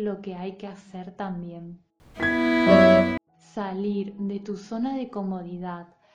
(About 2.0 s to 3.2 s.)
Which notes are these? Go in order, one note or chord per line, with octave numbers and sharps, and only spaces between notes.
B3 E4 G#6 B6
F#2 G3 C#5 D5 E5